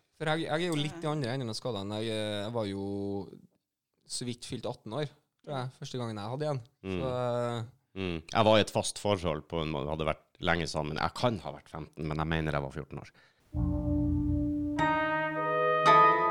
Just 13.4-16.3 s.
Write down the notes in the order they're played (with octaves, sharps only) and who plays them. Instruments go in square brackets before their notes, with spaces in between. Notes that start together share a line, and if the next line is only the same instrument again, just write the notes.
[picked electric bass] E1 A#1 F2 [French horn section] D4
[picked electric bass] D#3 [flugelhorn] D#4 [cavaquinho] A#5
[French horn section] G#4 B4 [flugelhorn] D#5
[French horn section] E2 E3 F3 [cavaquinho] E4 A4 D#6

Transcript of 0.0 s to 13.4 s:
For jeg, jeg er jo litt i andre enden av skalaen. Jeg, jeg var jo så vidt fylt 18 år, tror jeg, første gangen jeg hadde en. Mm. Så eh, Mm. Jeg var i et fast forhold på en måte, hadde vært lenge sammen. Jeg kan ha vært 15, men jeg mener jeg var 14 år.